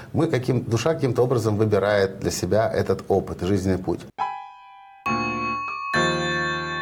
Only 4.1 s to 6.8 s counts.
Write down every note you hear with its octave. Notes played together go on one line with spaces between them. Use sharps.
G5 G#5 B5
D2 A#2 C#6
D6
D#2 D#3 F3 G6 A6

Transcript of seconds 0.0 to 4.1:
Мы каким, душа каким-то образом выбирает для себя этот опыт, жизненный путь.